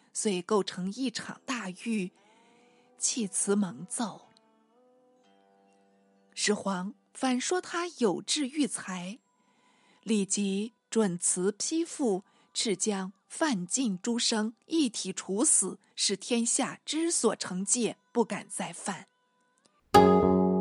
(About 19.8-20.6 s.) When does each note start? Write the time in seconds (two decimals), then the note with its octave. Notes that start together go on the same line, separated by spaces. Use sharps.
19.94 F#2 G#4
20.23 F#2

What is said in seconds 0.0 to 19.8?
遂构成一场大狱，弃词蒙奏。始皇反说他有志育才，立即准词批复，敕将犯禁诸生一体处死，使天下知所惩戒，不敢再犯。